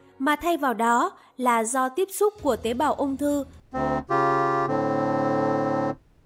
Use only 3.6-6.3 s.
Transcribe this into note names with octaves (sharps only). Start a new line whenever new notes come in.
D2 C4
C#3 F4 G4
A2 D3 C4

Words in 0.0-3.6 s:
mà thay vào đó là do tiếp xúc của tế bào ung thư